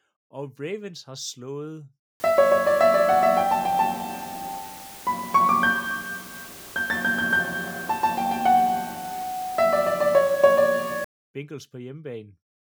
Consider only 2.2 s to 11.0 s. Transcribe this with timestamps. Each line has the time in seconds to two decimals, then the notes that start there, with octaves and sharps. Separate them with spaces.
2.24 E5
2.38 C#5
2.52 C#5
2.66 D5
2.81 E5
2.94 D5
3.09 F#5
3.23 E5
3.37 G5
3.51 A5
3.65 G5
3.79 A5
5.07 B5
5.34 C#6
5.49 D6
5.63 G6
6.76 G6
6.90 A6
7.05 G6
7.18 G6
7.33 G6
7.89 A5
8.03 A5
8.17 G5
8.31 G5
8.45 F#5
9.58 E5
9.73 D5
9.86 D5
10.00 D5
10.15 C#5
10.44 C#5
10.57 D5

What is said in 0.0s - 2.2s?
Og Ravens har slået